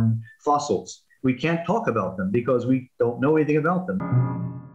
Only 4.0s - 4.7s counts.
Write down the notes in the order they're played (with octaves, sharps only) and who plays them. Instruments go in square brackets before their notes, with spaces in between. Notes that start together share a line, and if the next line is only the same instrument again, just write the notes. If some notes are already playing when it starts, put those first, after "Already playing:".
Already playing: [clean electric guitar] F2 C#3 F3 G#3 D4
[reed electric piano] B2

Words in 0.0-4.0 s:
in fossils. We can't talk about them because we don't know anything about them.